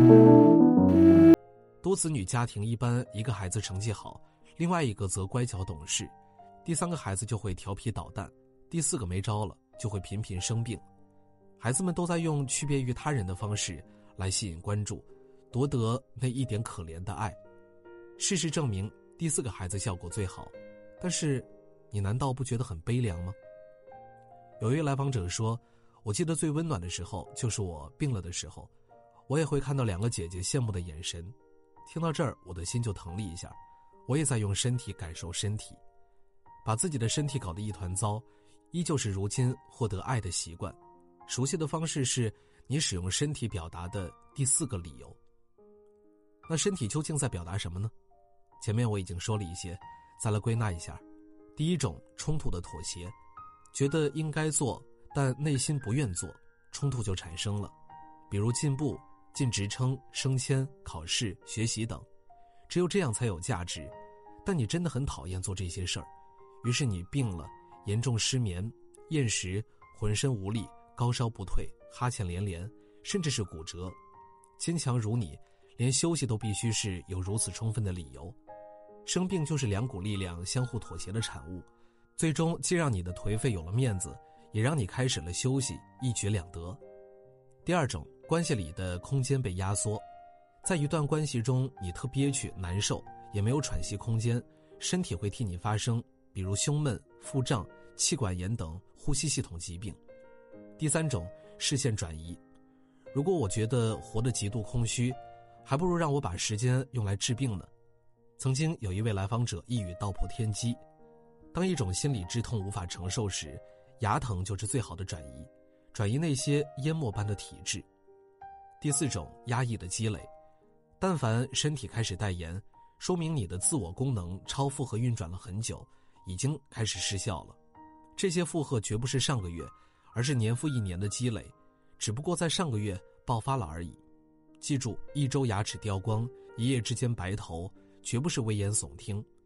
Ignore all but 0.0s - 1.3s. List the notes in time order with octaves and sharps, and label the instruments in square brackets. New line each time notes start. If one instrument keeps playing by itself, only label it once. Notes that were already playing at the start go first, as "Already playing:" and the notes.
Already playing: [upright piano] B2 [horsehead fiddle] E4
[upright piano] A3
D4
E3
B3
F#2
[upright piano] F#2 [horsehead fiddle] E4
[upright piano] E3